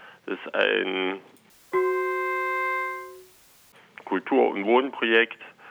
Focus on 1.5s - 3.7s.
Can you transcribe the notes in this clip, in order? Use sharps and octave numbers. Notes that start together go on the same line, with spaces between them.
F#4 C5